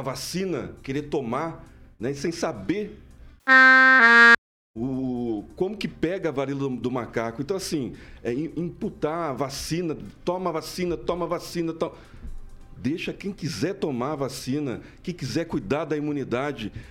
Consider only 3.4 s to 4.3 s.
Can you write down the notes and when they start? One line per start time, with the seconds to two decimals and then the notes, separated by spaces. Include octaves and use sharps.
3.49 C4
4.00 A#3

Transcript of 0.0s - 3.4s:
vacina, querer tomar, né? Sem saber